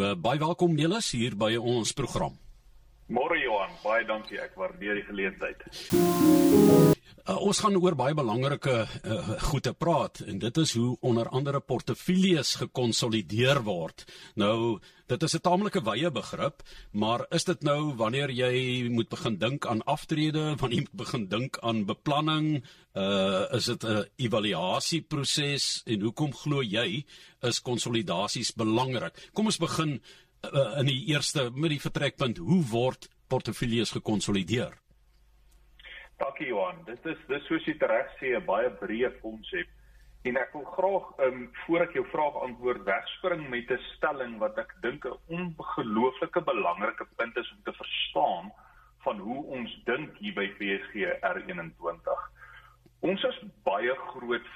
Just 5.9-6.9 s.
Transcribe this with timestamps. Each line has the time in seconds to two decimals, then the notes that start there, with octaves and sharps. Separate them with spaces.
5.92 F3 D4 F4
6.21 C#4 D#4
6.52 E3 G#3 G4 G#4
6.69 D#3 F3 G#4 B4 D#5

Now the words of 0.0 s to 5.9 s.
uh, baie welkom Nelis hier by ons program. Môre Johan, baie dankie. Ek waardeer die geleentheid.